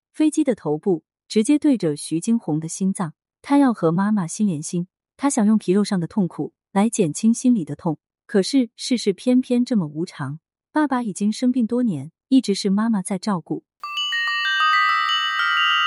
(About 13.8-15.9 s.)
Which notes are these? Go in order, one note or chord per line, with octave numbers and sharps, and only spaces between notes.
D6
F#7
A#6
D6
G6
D#6
B6
E6
F#7
F6
F7
F6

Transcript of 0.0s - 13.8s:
飞机的头部直接对着徐惊鸿的心脏。他要和妈妈心连心，他想用皮肉上的痛苦来减轻心里的痛。可是世事偏偏这么无常，爸爸已经生病多年，一直是妈妈在照顾。